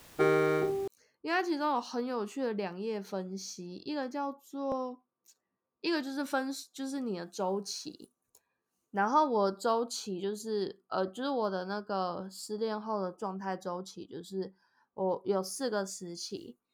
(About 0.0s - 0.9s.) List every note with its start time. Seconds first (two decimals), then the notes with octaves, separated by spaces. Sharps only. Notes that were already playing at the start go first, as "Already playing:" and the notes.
0.19 D#3 G4
0.61 G4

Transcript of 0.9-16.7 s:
因为其中有很有趣的两页分析，一个叫做，一个就是分，就是你的周期，然后我周期就是，呃，就是我的那个失恋后的状态周期，就是我有四个时期。